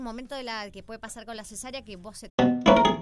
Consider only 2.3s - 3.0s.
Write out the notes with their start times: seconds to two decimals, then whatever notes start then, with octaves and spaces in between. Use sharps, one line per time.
2.39 B2
2.66 A#3 C#4 E4 B4
2.77 A#4
2.85 G#4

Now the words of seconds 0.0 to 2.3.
un momento de la que puede pasar con la cesárea que vos se